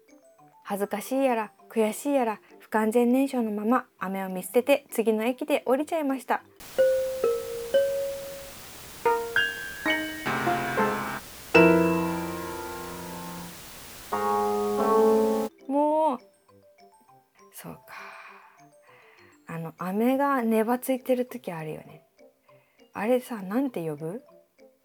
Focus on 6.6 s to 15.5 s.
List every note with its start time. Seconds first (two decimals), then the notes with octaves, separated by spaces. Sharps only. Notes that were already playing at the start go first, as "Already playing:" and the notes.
6.79 C5
7.24 A#4
7.74 C#5
9.06 A#4
9.36 G6 G#6 F7
9.86 D#4 A#6 C#7 F#7
10.26 F#1 D2 C3
10.47 F4
10.77 G#3 A4 C5
11.54 F2 E4 A#4 B4 E7
14.12 G#2 G#4 A#5 C#6
14.78 A3 C4 C#4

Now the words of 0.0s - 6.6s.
恥ずかしいやら悔しいやら不完全燃焼のまま飴を見捨てて次の駅で降りちゃいました。